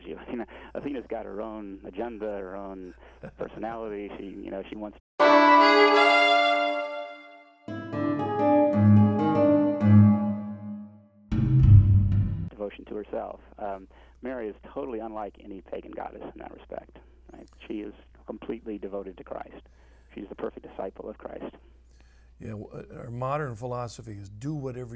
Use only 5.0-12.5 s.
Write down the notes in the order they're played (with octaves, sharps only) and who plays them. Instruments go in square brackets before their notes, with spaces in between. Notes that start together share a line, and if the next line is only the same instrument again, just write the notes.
[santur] D4 B5 C#6 [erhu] E4
[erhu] G#4
F5
[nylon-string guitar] E4
D3
G#4
D4
G#2
G#4
D#3
D4
G#2
[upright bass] C3 D#4
A1 G2
E3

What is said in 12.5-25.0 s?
devotion to herself. Um, Mary is totally unlike any pagan goddess in that respect. Right? She is completely devoted to Christ. She's the perfect disciple of Christ. Yeah, uh, our modern philosophy is do whatever